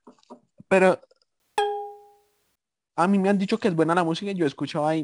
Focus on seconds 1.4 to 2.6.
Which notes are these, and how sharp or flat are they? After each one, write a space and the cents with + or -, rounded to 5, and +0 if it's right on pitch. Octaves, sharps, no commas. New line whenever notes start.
G#4 +0 G#5 -45